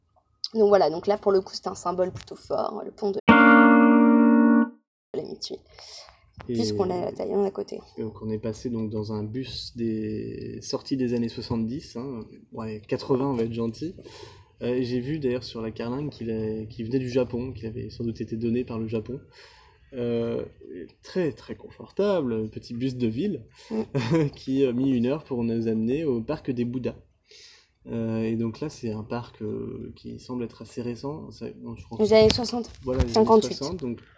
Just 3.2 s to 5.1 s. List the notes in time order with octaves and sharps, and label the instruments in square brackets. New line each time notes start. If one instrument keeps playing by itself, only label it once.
[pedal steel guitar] A#3 C#4 D4 F5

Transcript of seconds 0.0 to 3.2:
Donc voilà, donc là pour le coup c'est un symbole plutôt fort, le pont de